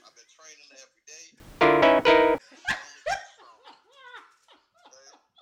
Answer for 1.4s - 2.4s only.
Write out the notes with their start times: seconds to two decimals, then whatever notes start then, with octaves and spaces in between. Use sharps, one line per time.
1.61 D3 E4 F4 A#4
1.82 C#4 D#4 E4 B4 E5
2.05 D#4 E4 A#4 B4